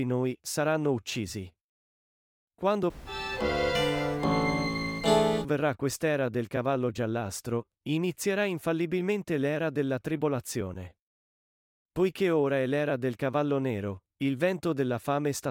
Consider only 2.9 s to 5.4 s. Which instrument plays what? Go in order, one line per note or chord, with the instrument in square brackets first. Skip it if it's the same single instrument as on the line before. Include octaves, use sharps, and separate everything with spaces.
[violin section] G4 A5 E6
[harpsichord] D2 [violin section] B4 C5 F5
[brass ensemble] D3 [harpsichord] D5
[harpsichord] A1 [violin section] C7
[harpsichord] E3 D4 G#4 [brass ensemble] A3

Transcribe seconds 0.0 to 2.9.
noi, saranno uccisi. Quando